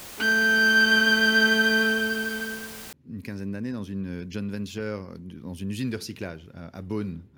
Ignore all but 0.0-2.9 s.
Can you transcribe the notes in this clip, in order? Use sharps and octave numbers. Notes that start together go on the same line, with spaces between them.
A3 G6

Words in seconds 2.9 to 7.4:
une quinzaine d'années dans une joint venture, dans une usine de recyclage à Beaune